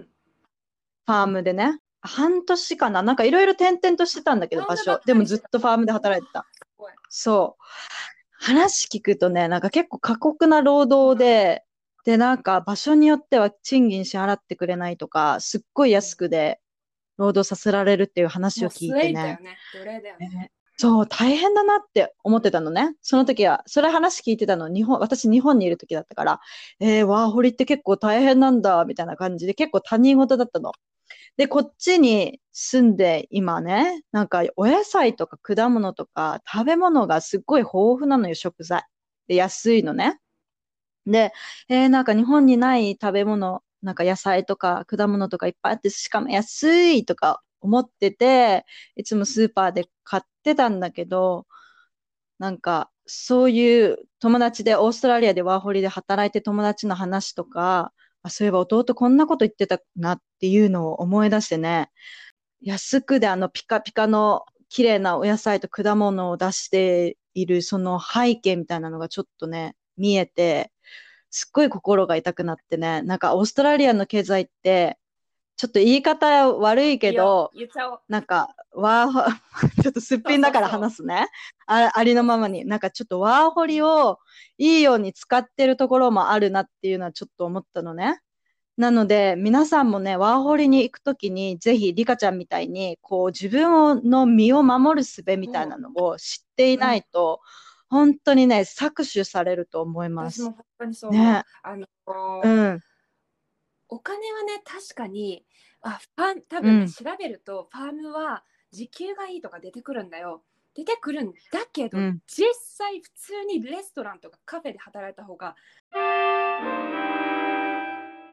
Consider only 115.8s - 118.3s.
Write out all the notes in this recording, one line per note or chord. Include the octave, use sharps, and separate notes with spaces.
G4 F5 A5
G2 A#3 D#4 C5
E4 G5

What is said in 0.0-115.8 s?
ファームでね。半年かななんかいろいろ転々としてたんだけど、場所。でもずっとファームで働いてた。そう。話聞くとね、なんか結構過酷な労働で、で、なんか場所によっては賃金支払ってくれないとか、すっごい安くで労働させられるっていう話を聞いてね。ねそう、大変だなって思ってたのね。その時は、それ話聞いてたの、日本、私日本にいる時だったから、えー、ワーホリって結構大変なんだ、みたいな感じで、結構他人事だったの。で、こっちに住んで今ね、なんかお野菜とか果物とか食べ物がすっごい豊富なのよ、食材。で、安いのね。で、えー、なんか日本にない食べ物、なんか野菜とか果物とかいっぱいあって、しかも安いとか思ってて、いつもスーパーで買ってたんだけど、なんか、そういう友達でオーストラリアでワーホリで働いて友達の話とか、あ、そういえば弟こんなこと言ってたなっていうのを思い出してね、安くであのピカピカの綺麗なお野菜と果物を出しているその背景みたいなのがちょっとね、見えて、すっごい心が痛くなってね、なんかオーストラリアの経済って、ちょっと言い方悪いけど。なんか、ワーホ、ちょっとすっぴんだから話すね。あありのままに。なんかちょっとワーホリをいいように使ってるところもあるなっていうのはちょっと思ったのね。なので、皆さんもね、ワーホリに行くときに、ぜひ、リカちゃんみたいに、こう、自分をの身を守る術みたいなのを知っていないと、本当にね、搾取されると思います。私も本当にそう。ね。あの、うん。お金はね、確かに、あファン多分ね、うん調べると、ファームは時給がいいとか出てくるんだよ。出てくるんだけど、うん実際普通にレストランとかカフェで働いた方が